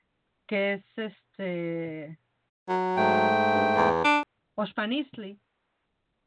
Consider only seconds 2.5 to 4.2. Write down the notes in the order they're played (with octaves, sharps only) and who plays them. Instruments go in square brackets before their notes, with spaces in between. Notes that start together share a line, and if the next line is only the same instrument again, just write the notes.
[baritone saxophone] F#3
[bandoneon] G#2 A3 G5
[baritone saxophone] G2
E2
D4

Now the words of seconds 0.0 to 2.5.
que es este